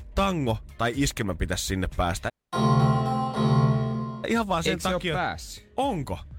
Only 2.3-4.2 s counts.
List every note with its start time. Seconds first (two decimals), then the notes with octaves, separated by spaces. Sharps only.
2.53 D2 C3 F3 F4
2.80 C4
3.06 C4
3.34 D2 C3 F3